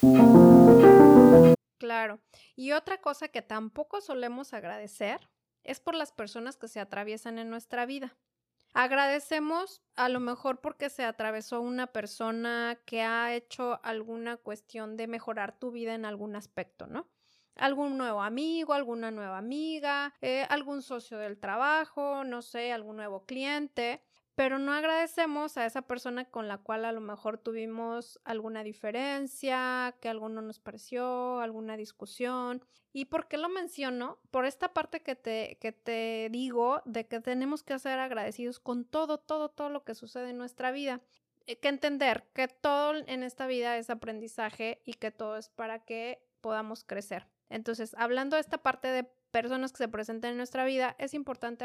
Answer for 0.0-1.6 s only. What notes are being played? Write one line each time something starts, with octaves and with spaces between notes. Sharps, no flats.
C3
A#3
F3
C3
A#4
G4
D4
B3
E3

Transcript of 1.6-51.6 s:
Claro. Y otra cosa que tampoco solemos agradecer es por las personas que se atraviesan en nuestra vida. Agradecemos a lo mejor porque se atravesó una persona que ha hecho alguna cuestión de mejorar tu vida en algún aspecto, ¿no? Algún nuevo amigo, alguna nueva amiga, eh, algún socio del trabajo, no sé, algún nuevo cliente pero no agradecemos a esa persona con la cual a lo mejor tuvimos alguna diferencia, que algo no nos pareció, alguna discusión. ¿Y por qué lo menciono? Por esta parte que te, que te digo de que tenemos que ser agradecidos con todo, todo, todo lo que sucede en nuestra vida. Hay que entender que todo en esta vida es aprendizaje y que todo es para que podamos crecer. Entonces, hablando de esta parte de personas que se presenten en nuestra vida, es importante